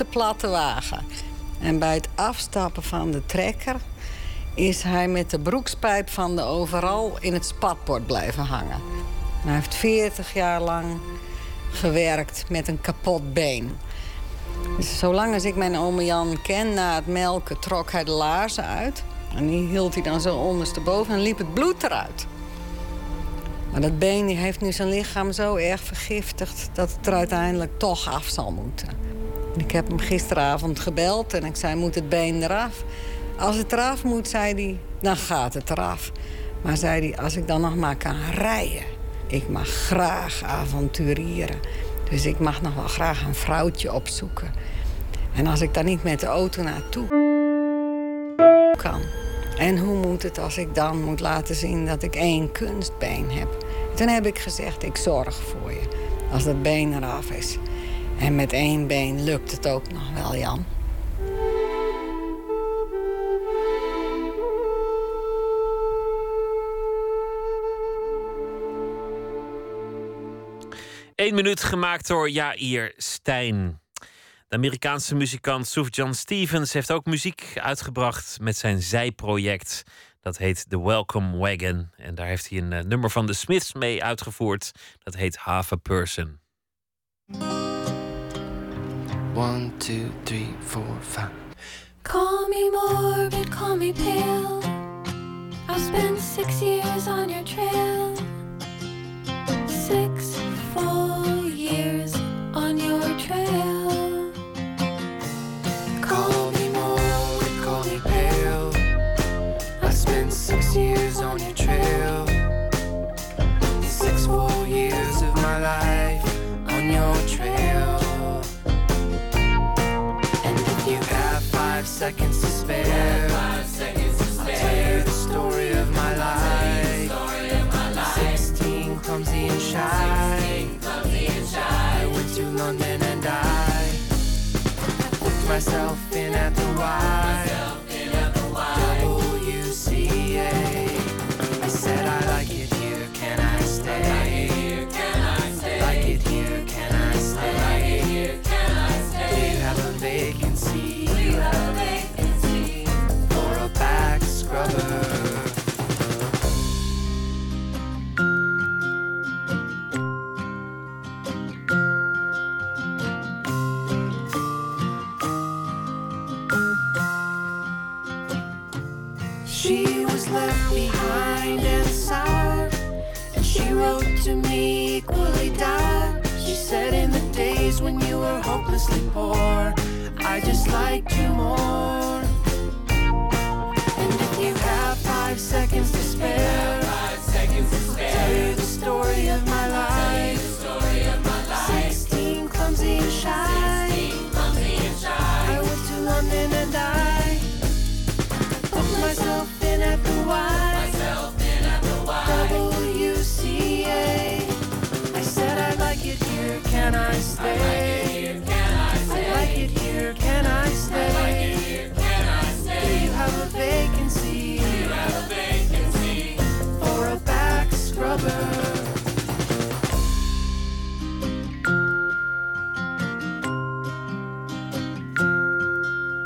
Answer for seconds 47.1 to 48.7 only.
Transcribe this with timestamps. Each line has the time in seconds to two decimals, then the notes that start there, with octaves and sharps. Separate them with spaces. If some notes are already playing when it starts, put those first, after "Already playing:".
Already playing: D4
48.39 E4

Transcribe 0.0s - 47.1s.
de platte wagen. En bij het afstappen van de trekker is hij met de broekspijp van de overal in het spatbord blijven hangen. Hij heeft 40 jaar lang gewerkt met een kapot been. Zolang als ik mijn oom Jan ken, na het melken trok hij de laarzen uit. En die hield hij dan zo ondersteboven en liep het bloed eruit. Maar dat been die heeft nu zijn lichaam zo erg vergiftigd... dat het er uiteindelijk toch af zal moeten. En ik heb hem gisteravond gebeld en ik zei, moet het been eraf? Als het eraf moet, zei hij, dan gaat het eraf. Maar zei hij, als ik dan nog maar kan rijden... ik mag graag avonturieren. Dus ik mag nog wel graag een vrouwtje opzoeken. En als ik daar niet met de auto naartoe